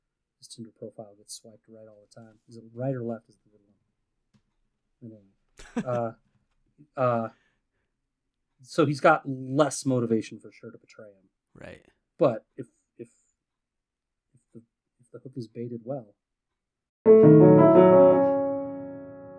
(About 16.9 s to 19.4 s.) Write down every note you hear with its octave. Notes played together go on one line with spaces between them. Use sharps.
A3
D#3
F#3
E4
F#3
C#4
C#4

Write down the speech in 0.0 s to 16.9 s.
His Tinder profile gets swiped right all the time. Is it right or left? Is the good one. Anyway, uh, uh, so he's got less motivation for sure to betray him. Right. But if if if the if the hook is baited well,